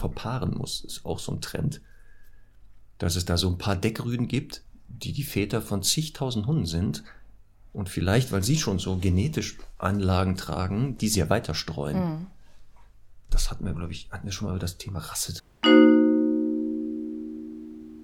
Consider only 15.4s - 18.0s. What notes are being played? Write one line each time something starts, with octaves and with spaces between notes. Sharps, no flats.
A#3 D#4 F#4 C5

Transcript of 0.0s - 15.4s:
verpaaren muss, ist auch so ein Trend. Dass es da so ein paar Deckrüden gibt, die die Väter von zigtausend Hunden sind und vielleicht, weil sie schon so genetisch Anlagen tragen, die sie ja weiter streuen. Mhm. Das hatten wir, glaube ich, hatten wir schon mal über das Thema Rasse,